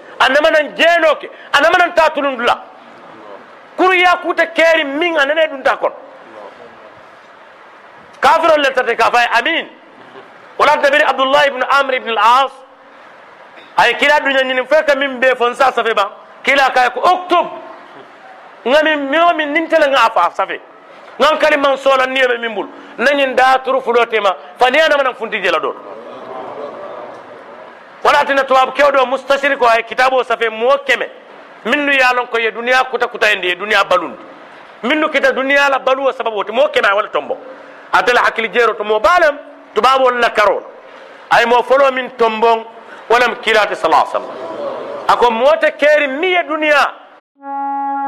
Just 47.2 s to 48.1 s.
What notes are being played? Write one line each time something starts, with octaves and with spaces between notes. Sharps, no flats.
C#4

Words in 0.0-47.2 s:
anamanan jeenoke anamanan tatulundula kuru yakuta keeri min anane ɗumta kono kafirol lettate ka amin wala tabiri abdullah ibn amr ibn al-as. Ay kila dunya nyini feka min be fon sa safe ba? Kila kay ko oktub ngami miomi nintela nga afa safe ngam kali man sola niyo min mimbul nanyin da turu fulotema faniana man funti jela do wala tina tuwab kewdo mustashiri ko ay kitabo safe mo keme minnu yalon ko ye duniya kuta kuta ende ye duniya balundi minnu kita duniya la baluwa sababu to mo keme wala tombo. Atala hakili jero to mo balam karol ay mo folo min tombon walam kilate sala sallam ako mota keri miya duniya